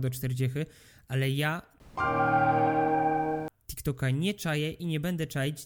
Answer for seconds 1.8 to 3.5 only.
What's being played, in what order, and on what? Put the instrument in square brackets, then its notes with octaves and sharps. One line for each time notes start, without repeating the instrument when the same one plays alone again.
[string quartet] A#2 C#4 [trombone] D#3 [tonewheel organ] G5 [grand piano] C6 D6 F6